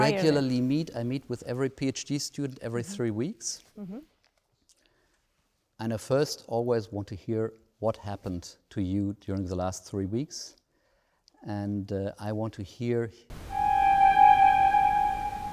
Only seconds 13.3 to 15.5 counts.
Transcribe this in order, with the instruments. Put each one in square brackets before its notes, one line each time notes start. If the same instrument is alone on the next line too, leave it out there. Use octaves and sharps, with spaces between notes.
[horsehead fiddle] G5 G#5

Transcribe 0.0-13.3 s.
them. regularly meet. I meet with every PhD student every three weeks. And I first always want to hear what happened to you during the last three weeks. And uh, I want to hear